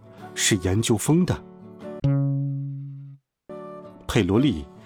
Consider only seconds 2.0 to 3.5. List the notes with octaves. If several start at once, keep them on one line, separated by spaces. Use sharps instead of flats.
C#3